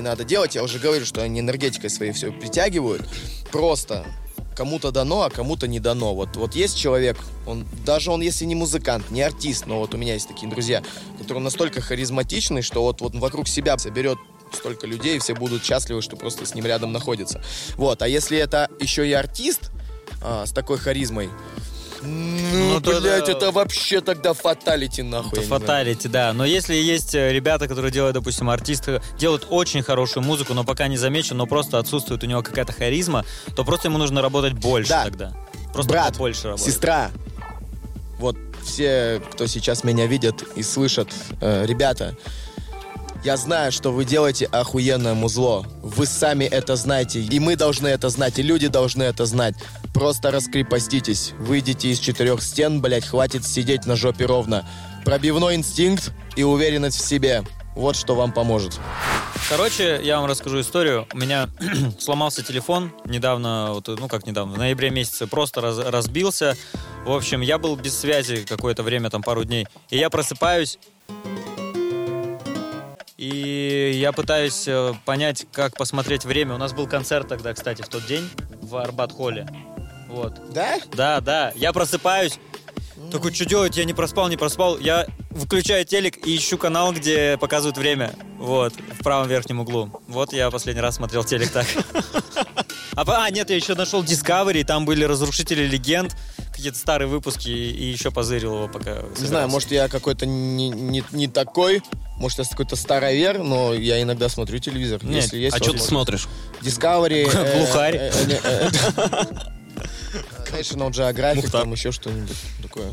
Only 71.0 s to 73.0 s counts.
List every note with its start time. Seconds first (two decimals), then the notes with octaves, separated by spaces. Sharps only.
71.09 G#3
71.24 G3 C5
71.36 A#4
71.41 G3 G#4
71.57 G3 C#5
71.74 G3 F4
71.90 C3
72.07 C3
72.23 C3
72.40 C3
72.46 C#4
72.55 G#3 D#4
72.72 C#3